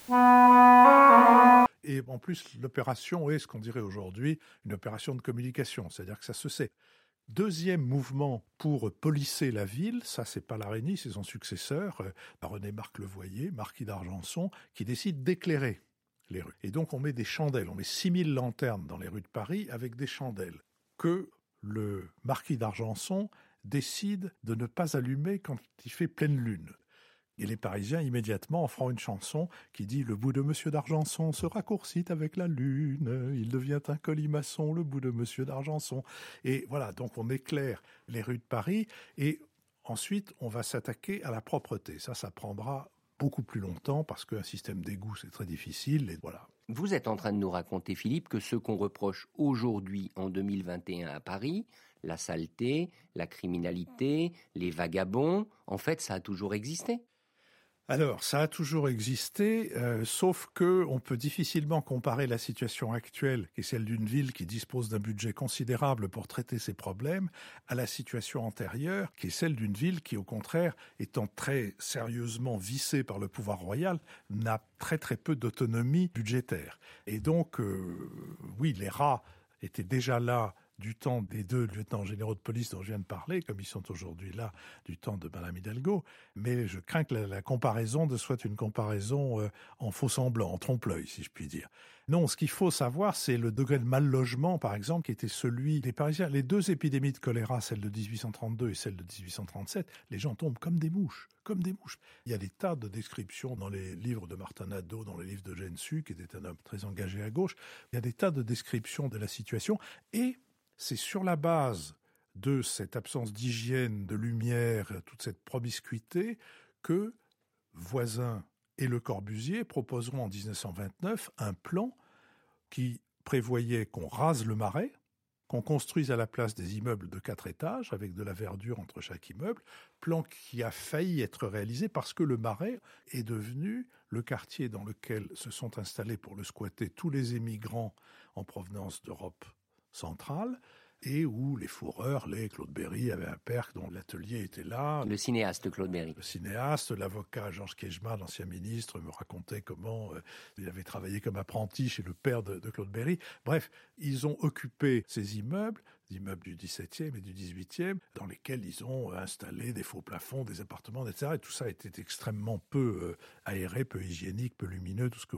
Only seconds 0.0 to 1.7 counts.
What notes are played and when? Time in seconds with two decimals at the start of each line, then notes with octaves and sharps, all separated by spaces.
0.11 B3
0.48 B3
0.85 C#4
1.10 A#3
1.18 B3
1.25 A#3
1.34 B3